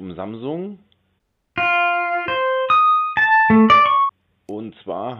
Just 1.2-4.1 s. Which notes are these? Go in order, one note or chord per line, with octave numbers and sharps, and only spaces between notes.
F4
C5
D#6
A5
A3
D5
C#6